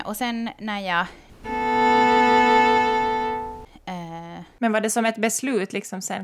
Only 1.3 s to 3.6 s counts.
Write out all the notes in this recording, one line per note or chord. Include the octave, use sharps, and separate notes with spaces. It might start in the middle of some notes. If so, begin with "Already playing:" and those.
B3 A4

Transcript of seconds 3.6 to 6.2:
Eh. Men var det som ett beslut liksom sen?